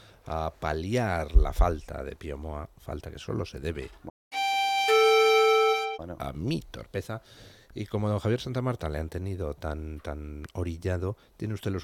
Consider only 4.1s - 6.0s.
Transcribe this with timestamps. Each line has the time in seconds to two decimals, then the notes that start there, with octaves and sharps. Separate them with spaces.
4.34 G5
4.88 A4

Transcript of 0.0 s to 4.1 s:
a paliar la falta de Piomoa, falta que solo se debe